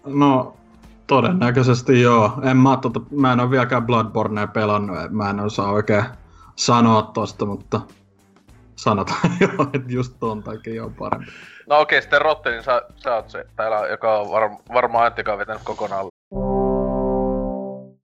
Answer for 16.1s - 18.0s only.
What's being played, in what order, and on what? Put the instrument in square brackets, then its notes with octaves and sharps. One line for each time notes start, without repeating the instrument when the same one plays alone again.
[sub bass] D1 [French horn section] C3 G3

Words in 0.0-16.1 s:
No, todennäköisesti joo. En mä, tota, mä en ole vieläkään Bloodbornea pelannut, mä en osaa oikein sanoa tosta, mutta sanotaan joo, että just ton takia on parempi. No okei, okay, sitten Rotte, niin sä, sä oot se täällä, joka on var, varmaan Antti vetänyt kokonaan